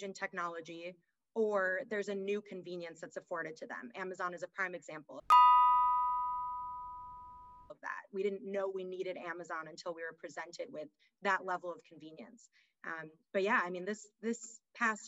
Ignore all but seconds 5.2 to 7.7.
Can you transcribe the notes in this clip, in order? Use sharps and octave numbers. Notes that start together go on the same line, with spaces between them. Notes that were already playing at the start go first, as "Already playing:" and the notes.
B5 D#6